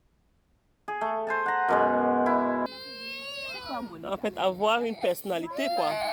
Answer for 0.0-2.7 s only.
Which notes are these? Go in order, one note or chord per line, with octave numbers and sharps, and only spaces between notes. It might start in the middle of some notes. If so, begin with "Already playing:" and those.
G#4
A3
C5 G#5 A5
F#5 A#5
F#2 B2 G#3
E4